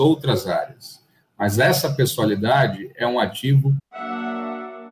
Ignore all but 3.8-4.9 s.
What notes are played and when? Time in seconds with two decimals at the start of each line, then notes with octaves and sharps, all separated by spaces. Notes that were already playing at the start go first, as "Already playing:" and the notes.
3.94 F#3 A#3 D4 E5 F#5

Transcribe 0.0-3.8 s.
outras áreas. Mas essa pessoalidade é um ativo